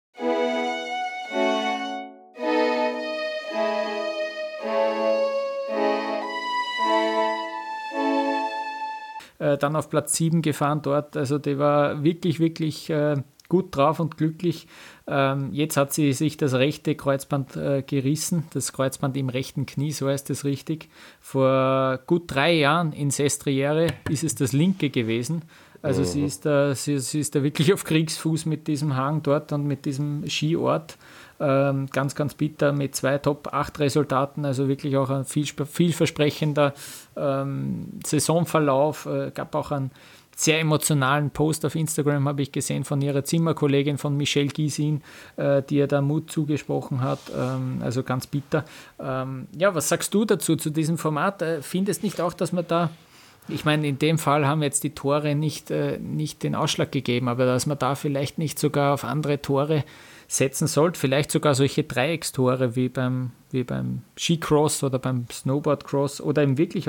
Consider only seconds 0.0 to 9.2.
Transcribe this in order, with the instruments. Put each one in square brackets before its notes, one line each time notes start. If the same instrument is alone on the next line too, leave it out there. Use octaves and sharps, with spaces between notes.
[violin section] B3 E4 G#4 F#5
A3 C#4 F#4 F#5
B3 D#4 A4 D#5
D#5
A3 E4 G#4 D#5
A3 E4 G#4 C#5
A3 C#4 E4 G#4 D#5
B5
A3 E4 A4
A5
C#4 E4 A4